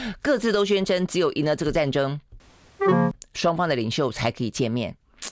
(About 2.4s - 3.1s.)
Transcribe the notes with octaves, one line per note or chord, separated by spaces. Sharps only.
G4
C#3 F3 F#3 A#3 F#4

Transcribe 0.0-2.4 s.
各自都宣称只有赢了这个战争，